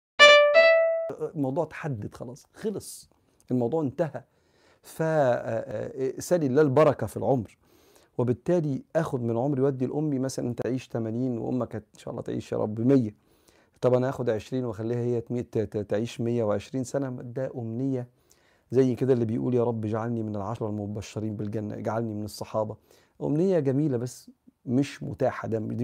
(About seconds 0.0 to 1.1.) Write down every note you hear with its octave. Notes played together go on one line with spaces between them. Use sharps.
D5
E5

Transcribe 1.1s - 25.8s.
آه، الموضوع تحدد خلاص خلص. الموضوع انتهى. فسالي الله البركة في العمر. وبالتالي آخد من عمري وأدي لأمي مثلا تعيش 80 وأمك إن شاء الله تعيش يا رب 100 طب أنا آخد 20 وأخليها هي تعيش 120 سنة. ده أمنية زي كده اللي بيقول يا رب اجعلني من العشرة المبشرين بالجنة اجعلني من الصحابة. أمنية جميلة بس مش متاحة ده دي